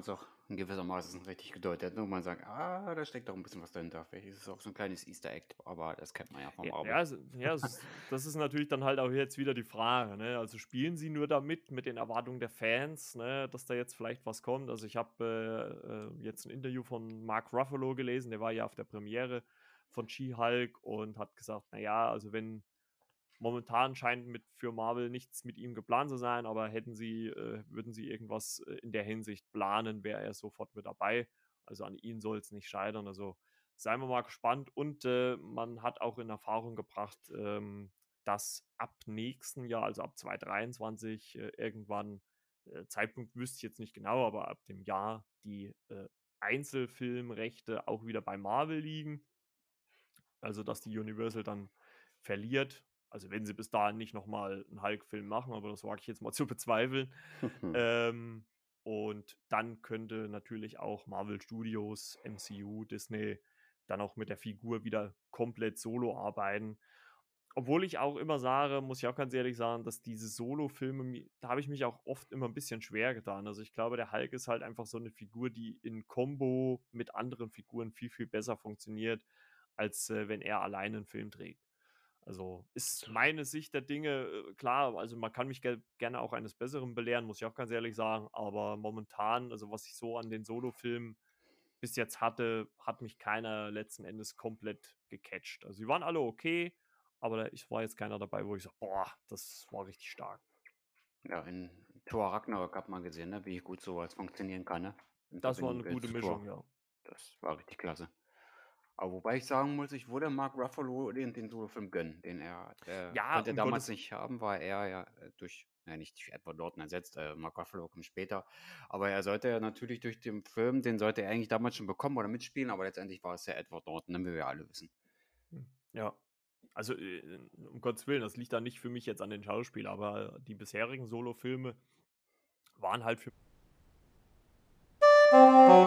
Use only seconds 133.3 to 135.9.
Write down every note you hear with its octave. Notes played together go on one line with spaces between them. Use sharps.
D5
C4
C4
F#3